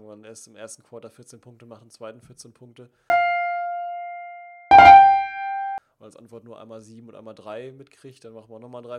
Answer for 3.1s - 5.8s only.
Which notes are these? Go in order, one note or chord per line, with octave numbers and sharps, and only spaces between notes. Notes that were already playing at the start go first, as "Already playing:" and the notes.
Already playing: F5
G5
F5
G5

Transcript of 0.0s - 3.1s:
Man erst im ersten Quarter 14 Punkte macht, im zweiten 14 Punkte